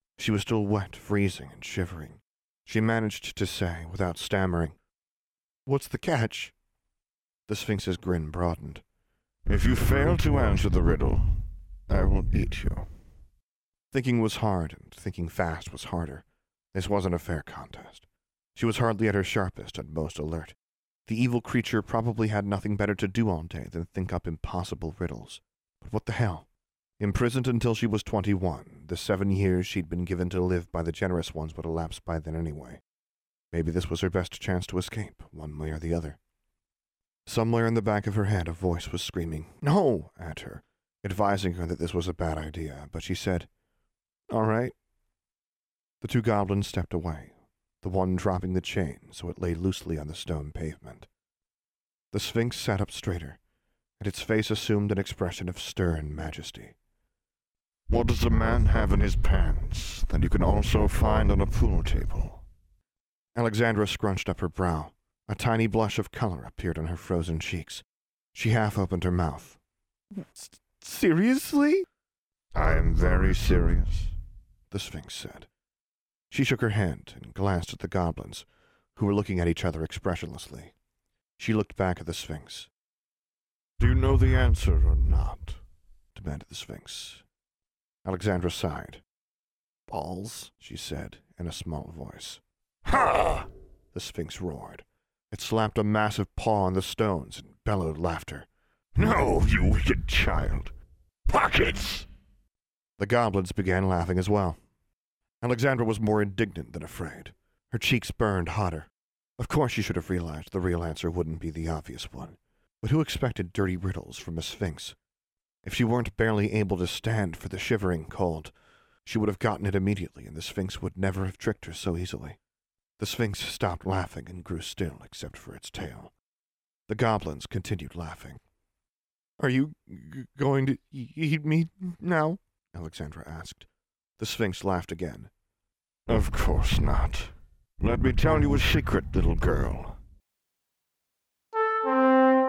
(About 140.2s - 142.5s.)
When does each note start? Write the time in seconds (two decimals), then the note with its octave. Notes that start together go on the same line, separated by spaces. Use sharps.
141.54 A4
141.86 C4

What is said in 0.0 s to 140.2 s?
She was still wet, freezing, and shivering. She managed to say, without stammering, What's the catch? The Sphinx's grin broadened. If you fail to answer the riddle, I will eat you. Thinking was hard, and thinking fast was harder. This wasn't a fair contest. She was hardly at her sharpest and most alert. The evil creature probably had nothing better to do all day than think up impossible riddles. But what the hell? Imprisoned until she was twenty-one, the seven years she'd been given to live by the generous ones would elapse by then anyway. Maybe this was her best chance to escape, one way or the other. Somewhere in the back of her head a voice was screaming, No! at her, advising her that this was a bad idea, but she said, All right. The two goblins stepped away, the one dropping the chain so it lay loosely on the stone pavement. The Sphinx sat up straighter, and its face assumed an expression of stern majesty. What does a man have in his pants that you can also find on a pool table? Alexandra scrunched up her brow. A tiny blush of color appeared on her frozen cheeks. She half opened her mouth. Seriously? I am very serious, the Sphinx said. She shook her head and glanced at the goblins, who were looking at each other expressionlessly. She looked back at the Sphinx. Do you know the answer or not? demanded the Sphinx. Alexandra sighed. Balls, she said in a small voice. Ha! The Sphinx roared. It slapped a massive paw on the stones and bellowed laughter. No, you wicked child. Pockets! The goblins began laughing as well. Alexandra was more indignant than afraid. Her cheeks burned hotter. Of course she should have realized the real answer wouldn't be the obvious one. But who expected dirty riddles from a sphinx? If she weren't barely able to stand for the shivering cold, she would have gotten it immediately, and the sphinx would never have tricked her so easily. The sphinx stopped laughing and grew still except for its tail. The goblins continued laughing. Are you g- going to e- eat me now? Alexandra asked. The sphinx laughed again. Of course not. Let me tell you a secret, little girl.